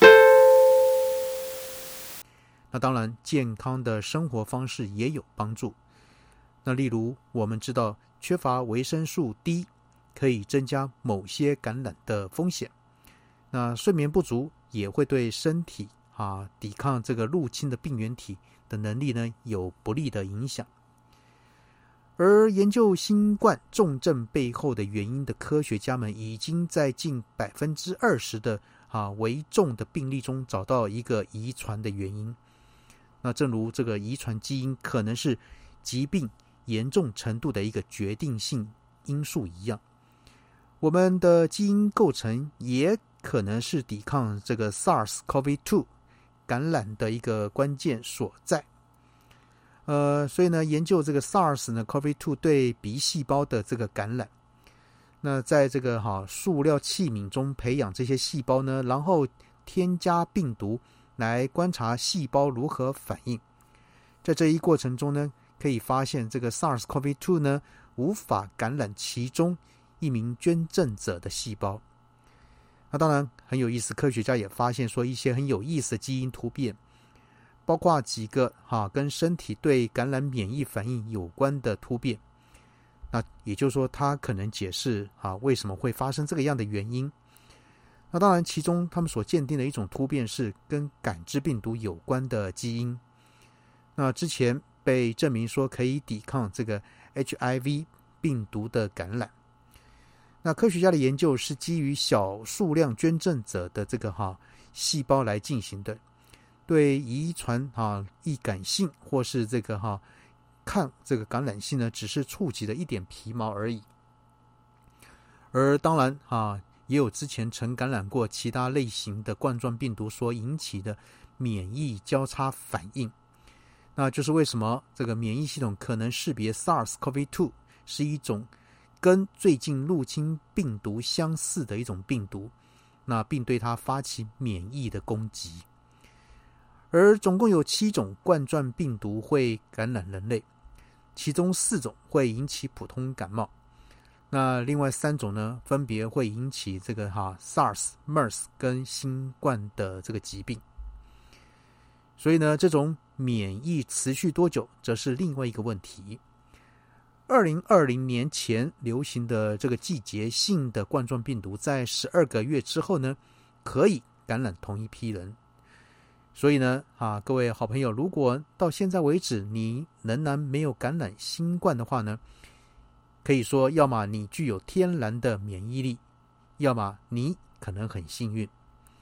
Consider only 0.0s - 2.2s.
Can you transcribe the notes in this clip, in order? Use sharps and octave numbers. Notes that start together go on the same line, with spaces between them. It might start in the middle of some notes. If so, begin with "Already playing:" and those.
A4 C5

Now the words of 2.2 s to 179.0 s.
那当然，健康的生活方式也有帮助。那例如，我们知道缺乏维生素 D 可以增加某些感染的风险。那睡眠不足也会对身体啊抵抗这个入侵的病原体的能力呢有不利的影响。而研究新冠重症背后的原因的科学家们，已经在近百分之二十的啊为重的病例中找到一个遗传的原因。那正如这个遗传基因可能是疾病严重程度的一个决定性因素一样，我们的基因构成也可能是抵抗这个 SARS-CoV-2 感染的一个关键所在。呃，所以呢，研究这个 SARS 呢，CoV-2 对鼻细胞的这个感染，那在这个哈塑料器皿中培养这些细胞呢，然后添加病毒来观察细胞如何反应。在这一过程中呢，可以发现这个 SARS-CoV-2 呢 无法感染其中一名捐赠者的细胞。那当然很有意思，科学家也发现说一些很有意思的基因突变。包括几个哈跟身体对感染免疫反应有关的突变，那也就是说，它可能解释啊为什么会发生这个样的原因。那当然，其中他们所鉴定的一种突变是跟感知病毒有关的基因。那之前被证明说可以抵抗这个 HIV 病毒的感染。那科学家的研究是基于小数量捐赠者的这个哈细胞来进行的。对遗传啊易感性或是这个哈抗这个感染性呢，只是触及了一点皮毛而已。而当然啊，也有之前曾感染过其他类型的冠状病毒所引起的免疫交叉反应。那就是为什么这个免疫系统可能识别 SARS-CoV-2 是一种跟最近入侵病毒相似的一种病毒，那并对它发起免疫的攻击。而总共有七种冠状病毒会感染人类，其中四种会引起普通感冒，那另外三种呢，分别会引起这个哈 SARS、MERS 跟新冠的这个疾病。所以呢，这种免疫持续多久，则是另外一个问题。二零二零年前流行的这个季节性的冠状病毒，在十二个月之后呢，可以感染同一批人。所以呢，啊，各位好朋友，如果到现在为止你仍然没有感染新冠的话呢，可以说，要么你具有天然的免疫力，要么你可能很幸运。